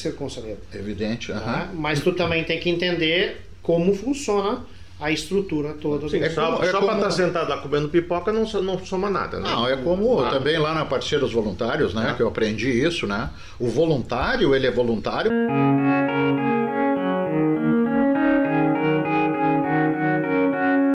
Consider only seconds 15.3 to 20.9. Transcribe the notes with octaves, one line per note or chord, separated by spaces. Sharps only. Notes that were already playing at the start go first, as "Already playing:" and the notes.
Already playing: A#3
C#3 G#4
C#4 F#4
C#3 A#4
A#3 G#4
C#4
F#3
D#3
A#3
C#4
C#4 D#4
D#3 G#4
F#3 A#4
D#3 G#4
C#4 G#4
D#3 F#4
F#3 F#4
C#4 A#4
C#4 F#4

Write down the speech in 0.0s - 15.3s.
ser conselheiro. Evidente, uh -huh. né? mas tu também tem que entender como funciona a estrutura toda. Sim, do... só, é só como... para estar sentado lá comendo pipoca não, não soma nada, né? Não, é como ah. também lá na Parceiros Voluntários, né? Ah. Que eu aprendi isso, né? O voluntário, ele é voluntário,